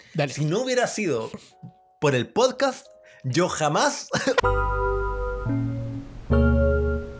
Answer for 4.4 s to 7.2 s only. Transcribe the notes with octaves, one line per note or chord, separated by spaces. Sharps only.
G1 G4 B4 B5 D#6 F6
A#2 C#4
D2 B2 A#3 G#4 C#5 F6